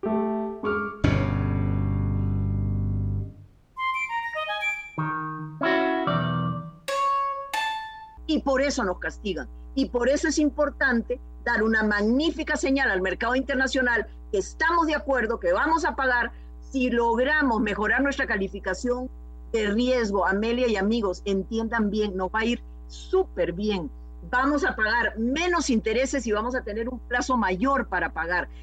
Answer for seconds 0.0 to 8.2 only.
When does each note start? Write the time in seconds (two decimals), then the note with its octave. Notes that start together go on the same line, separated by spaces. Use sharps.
0.03 A3 G4
0.63 G#3 C#6 D6 F6
1.04 G1 G2 B2 C#4
3.77 C6
3.94 D7
4.09 A#5
4.23 A#6
4.35 D#5
4.48 G#5
4.61 D7
4.98 D#3
5.61 C#4 E4 F#4
6.07 B1 E2 D#3 D5
6.88 C#5
7.54 A5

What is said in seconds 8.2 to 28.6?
Y por eso nos castigan. Y por eso es importante dar una magnífica señal al mercado internacional que estamos de acuerdo, que vamos a pagar si logramos mejorar nuestra calificación de riesgo, Amelia y amigos, entiendan bien, nos va a ir súper bien. Vamos a pagar menos intereses y vamos a tener un plazo mayor para pagar.